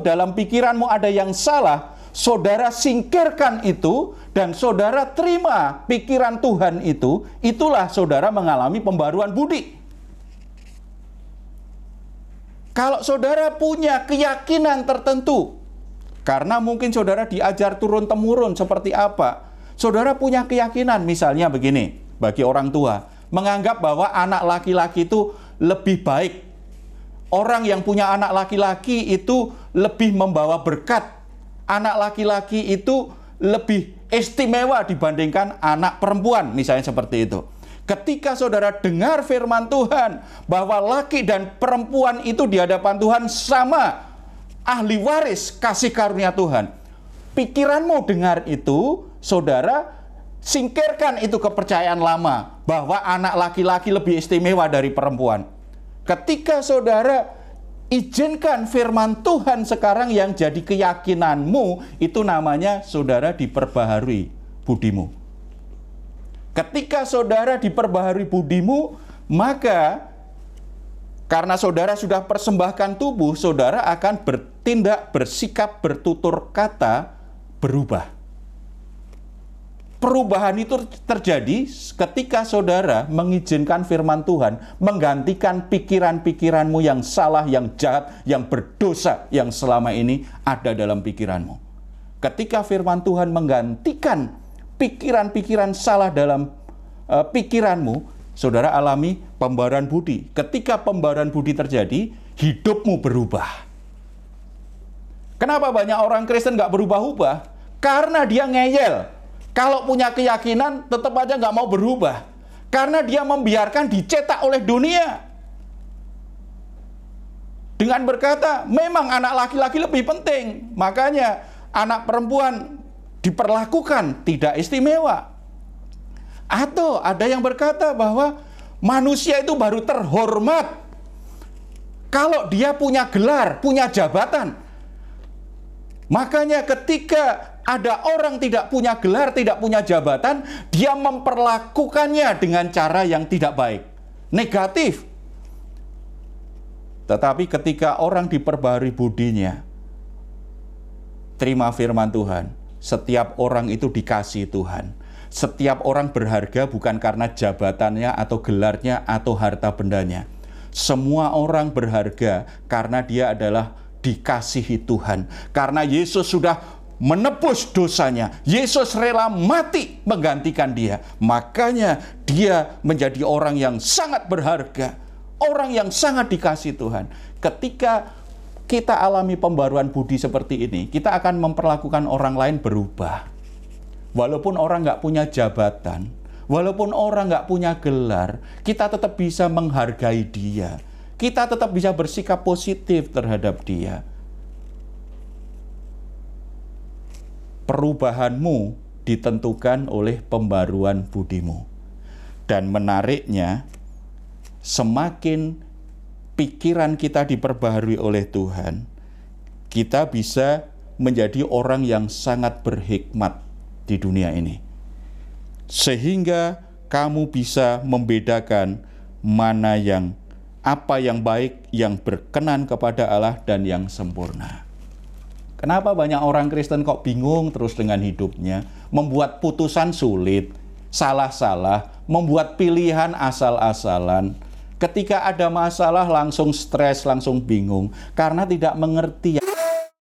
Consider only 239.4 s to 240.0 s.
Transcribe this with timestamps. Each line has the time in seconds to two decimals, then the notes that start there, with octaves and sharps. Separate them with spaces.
239.41 F#4
239.46 G4
239.51 G#4
239.56 E5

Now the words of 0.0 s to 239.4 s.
dalam pikiranmu ada yang salah, saudara singkirkan itu dan saudara terima pikiran Tuhan itu, itulah saudara mengalami pembaruan budi. Kalau saudara punya keyakinan tertentu, karena mungkin saudara diajar turun-temurun seperti apa, saudara punya keyakinan misalnya begini, bagi orang tua, menganggap bahwa anak laki-laki itu lebih baik. Orang yang punya anak laki-laki itu lebih membawa berkat. Anak laki-laki itu lebih istimewa dibandingkan anak perempuan, misalnya seperti itu. Ketika saudara dengar firman Tuhan bahwa laki dan perempuan itu di hadapan Tuhan sama ahli waris kasih karunia Tuhan. Pikiranmu dengar itu, saudara singkirkan itu kepercayaan lama bahwa anak laki-laki lebih istimewa dari perempuan. Ketika saudara izinkan firman Tuhan sekarang yang jadi keyakinanmu, itu namanya saudara diperbaharui budimu. Ketika saudara diperbaharui budimu, maka karena saudara sudah persembahkan tubuh, saudara akan bertindak, bersikap, bertutur kata berubah. Perubahan itu terjadi ketika saudara mengizinkan firman Tuhan menggantikan pikiran-pikiranmu yang salah, yang jahat, yang berdosa yang selama ini ada dalam pikiranmu. Ketika firman Tuhan menggantikan pikiran-pikiran salah dalam uh, pikiranmu, saudara alami pembaruan budi. Ketika pembaruan budi terjadi, hidupmu berubah. Kenapa banyak orang Kristen nggak berubah-ubah? Karena dia ngeyel. Kalau punya keyakinan, tetap aja nggak mau berubah. Karena dia membiarkan dicetak oleh dunia. Dengan berkata, memang anak laki-laki lebih penting. Makanya anak perempuan diperlakukan tidak istimewa. Atau ada yang berkata bahwa manusia itu baru terhormat kalau dia punya gelar, punya jabatan. Makanya ketika ada orang tidak punya gelar, tidak punya jabatan, dia memperlakukannya dengan cara yang tidak baik, negatif. Tetapi ketika orang diperbarui budinya, terima firman Tuhan, setiap orang itu dikasih Tuhan. Setiap orang berharga bukan karena jabatannya atau gelarnya atau harta bendanya. Semua orang berharga karena dia adalah dikasihi Tuhan. Karena Yesus sudah menebus dosanya. Yesus rela mati menggantikan dia. Makanya dia menjadi orang yang sangat berharga. Orang yang sangat dikasih Tuhan. Ketika kita alami pembaruan budi seperti ini, kita akan memperlakukan orang lain berubah. Walaupun orang nggak punya jabatan, walaupun orang nggak punya gelar, kita tetap bisa menghargai dia. Kita tetap bisa bersikap positif terhadap dia. Perubahanmu ditentukan oleh pembaruan budimu. Dan menariknya, semakin pikiran kita diperbaharui oleh Tuhan, kita bisa menjadi orang yang sangat berhikmat di dunia ini. Sehingga kamu bisa membedakan mana yang apa yang baik, yang berkenan kepada Allah dan yang sempurna. Kenapa banyak orang Kristen kok bingung terus dengan hidupnya, membuat putusan sulit, salah-salah, membuat pilihan asal-asalan, Ketika ada masalah langsung stres, langsung bingung karena tidak mengerti